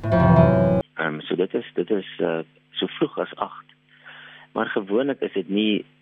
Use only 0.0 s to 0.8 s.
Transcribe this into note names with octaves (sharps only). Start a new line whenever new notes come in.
A2
F2
C3
E3
F#2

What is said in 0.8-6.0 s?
Ehm um, so dit is dit is uh, so vroeg as 8. Maar gewoonlik is dit nie